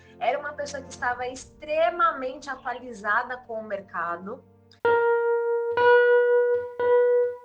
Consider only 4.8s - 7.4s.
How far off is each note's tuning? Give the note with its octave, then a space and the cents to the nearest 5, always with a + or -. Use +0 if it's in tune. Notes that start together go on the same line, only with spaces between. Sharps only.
A#4 +10
B4 -30
B4 -20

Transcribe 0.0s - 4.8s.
era uma pessoa que estava extremamente atualizada com o mercado,